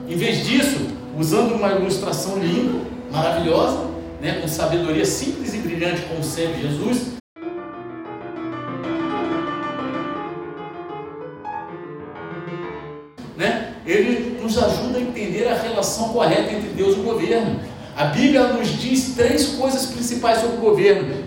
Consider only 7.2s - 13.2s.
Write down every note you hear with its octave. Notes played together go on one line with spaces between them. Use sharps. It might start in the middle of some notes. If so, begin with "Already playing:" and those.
E4
C2 F4
C2 D4
B2 F4
B2 E4
C2 G#4
C2 F4
B2 E4
B2 D4
F3 C4
C2 E4
E4
C3 D4
G#4
C2 F4
E4
F3 D4
C2 D4
C3 D4
C2 C4
E4
F3 D4
E2
G#4
D3 F4
E2
F3 G#4
E2 F4
D3 G#4
E2 A4
D3 B4
E1
G#5
E2 A5
F3
D3
E1
E2
F3
F3
D2
D3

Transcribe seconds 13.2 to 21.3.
né, ele nos ajuda a entender a relação correta entre Deus e o governo. A Bíblia nos diz três coisas principais sobre o governo.